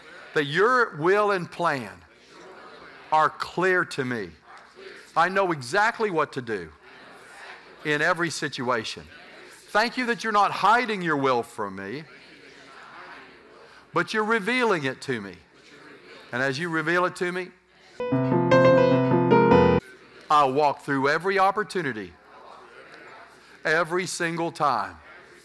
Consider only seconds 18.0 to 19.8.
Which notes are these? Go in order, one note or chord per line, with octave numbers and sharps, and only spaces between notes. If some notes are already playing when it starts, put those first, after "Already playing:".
Already playing: B4
C3
F3
C3 C5
C5
C3
B4
C3
F3
G#3 A#4
F2 B4